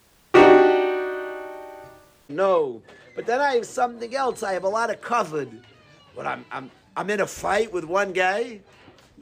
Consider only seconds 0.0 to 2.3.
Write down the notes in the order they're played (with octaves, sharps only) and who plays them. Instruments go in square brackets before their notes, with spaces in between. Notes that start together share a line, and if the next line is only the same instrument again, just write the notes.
[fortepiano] D4 D#4 F#4 G4